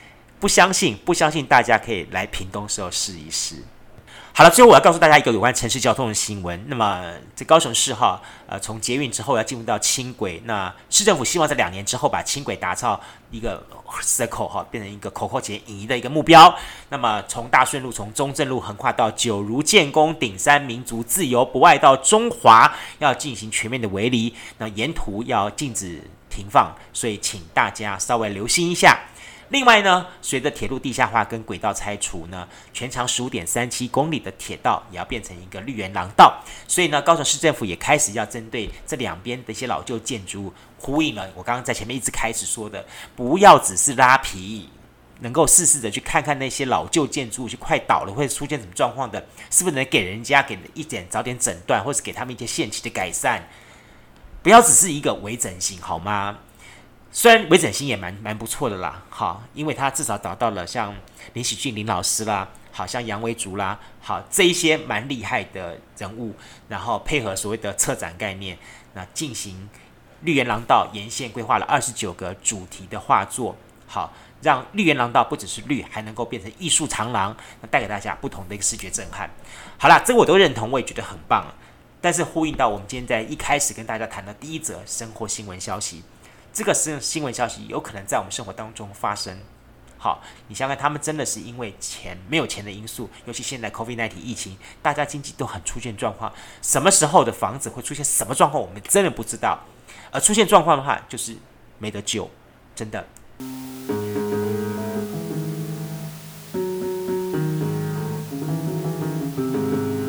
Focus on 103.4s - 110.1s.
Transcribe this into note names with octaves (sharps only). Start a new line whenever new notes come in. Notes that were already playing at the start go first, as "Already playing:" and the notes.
Already playing: C3
G#2
G#2
G#2
A2
A3
G#3
E3
D#3
F#3
F#3
F#3
D#3
G#2
A2
C#3
D#3
E3
F#3
E3
D#3
C#3
C3
G#2
G#2